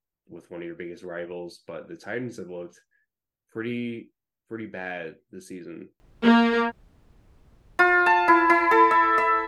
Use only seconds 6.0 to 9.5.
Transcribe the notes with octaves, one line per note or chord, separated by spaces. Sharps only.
A#3
F4
A5
E4
E4
A4
E5
E5